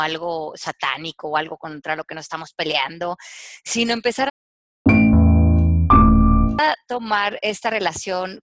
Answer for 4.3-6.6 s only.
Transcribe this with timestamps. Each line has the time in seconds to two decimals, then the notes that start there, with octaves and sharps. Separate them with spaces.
4.86 A1 D7
5.13 E2
5.90 D#1 A1 D6